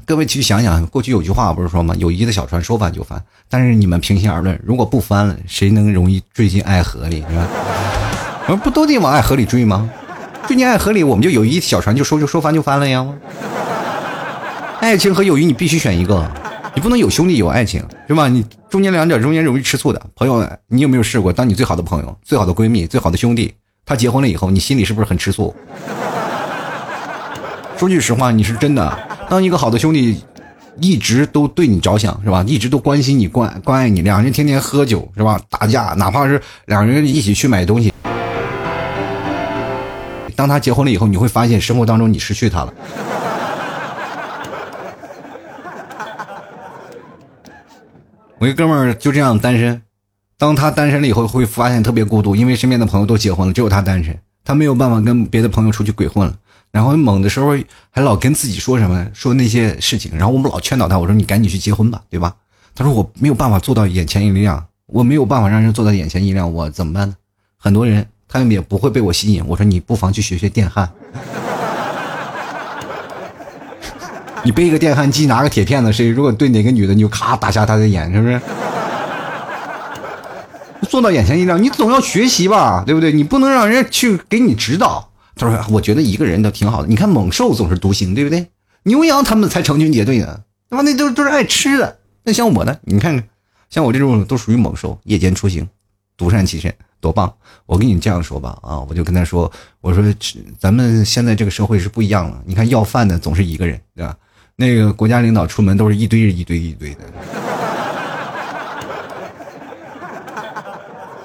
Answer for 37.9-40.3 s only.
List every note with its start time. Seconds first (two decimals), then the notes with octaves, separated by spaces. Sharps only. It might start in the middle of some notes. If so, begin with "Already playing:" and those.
38.05 A#1 A2 F3 A#3 F4
38.34 C2 C3 G3
38.64 F1 F2 E3 A3 C4
38.95 A2 G3 D4 G4
39.24 F2 E3 A3 D4 F4
39.55 A#2 G3 C4